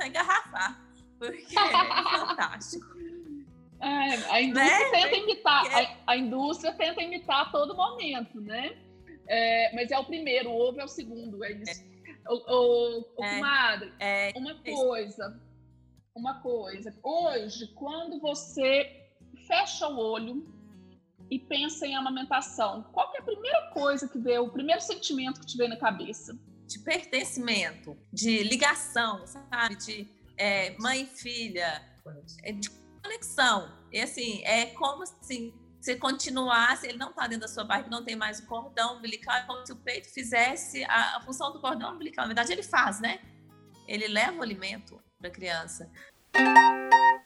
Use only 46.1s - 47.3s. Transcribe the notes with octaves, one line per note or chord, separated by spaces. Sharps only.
C4 G4 A#5
A5
A#5
A#5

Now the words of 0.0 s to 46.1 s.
a engarrafar, porque é fantástico. É, a indústria né? tenta imitar, a, a, indústria tenta imitar a todo momento, né? É, mas é o primeiro, o ovo é o segundo, é isso. É. O, o, o é. comadre, é. uma coisa, uma coisa. Hoje, quando você fecha o olho e pensa em amamentação, qual é a primeira coisa que vê, o primeiro sentimento que te vem na cabeça? De pertencimento, de ligação, sabe? De é, mãe e filha, é, de conexão. E assim, é como assim, se continuasse, ele não está dentro da sua barriga, não tem mais o cordão umbilical, é como se o peito fizesse a, a função do cordão umbilical. Na verdade, ele faz, né? Ele leva o alimento para a criança.